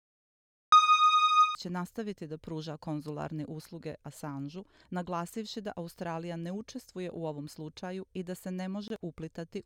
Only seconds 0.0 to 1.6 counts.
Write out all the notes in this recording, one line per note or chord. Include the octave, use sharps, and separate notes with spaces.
D#6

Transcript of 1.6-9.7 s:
će nastaviti da pruža konzularne usluge Assangeu, naglasivši da Australija ne učestvuje u ovom slučaju i da se ne može uplitati